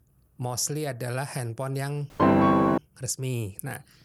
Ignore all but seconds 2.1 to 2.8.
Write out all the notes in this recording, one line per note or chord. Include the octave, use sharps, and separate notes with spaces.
G1 G2 E3 G3 C4 C6
C#6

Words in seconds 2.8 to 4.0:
resmi. Nah,